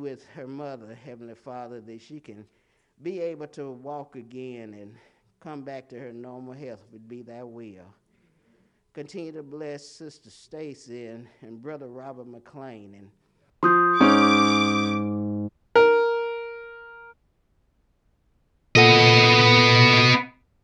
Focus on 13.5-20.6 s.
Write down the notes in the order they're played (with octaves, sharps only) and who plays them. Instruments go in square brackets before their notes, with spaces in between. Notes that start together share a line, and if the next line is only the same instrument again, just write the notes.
[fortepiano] F3 [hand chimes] C6 D#6 G6
[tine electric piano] G#2 [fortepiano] C#4 D#4 [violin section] D6
[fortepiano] A#4
[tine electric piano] A#2 A4 F#5 [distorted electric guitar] B3 D#5